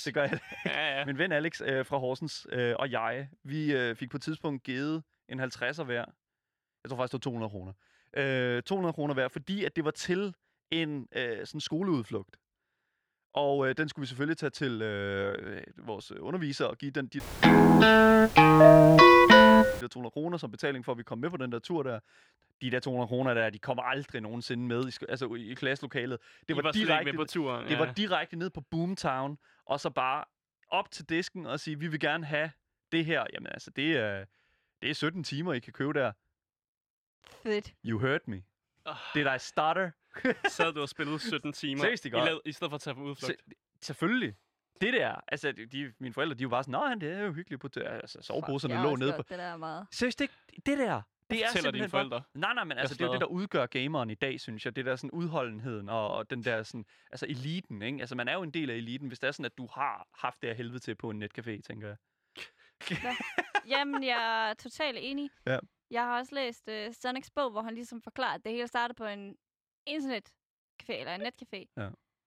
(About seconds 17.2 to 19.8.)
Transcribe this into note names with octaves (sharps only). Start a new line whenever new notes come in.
E2 G#2
A3
D#3 G#5
D#5 E5
F4 B4 C#6
A3 C5 B5 F#6 A#6